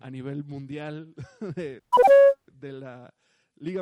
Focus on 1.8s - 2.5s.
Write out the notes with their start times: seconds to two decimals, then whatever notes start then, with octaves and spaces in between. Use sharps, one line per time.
1.93 B5
1.98 B4
2.03 G5
2.09 C#5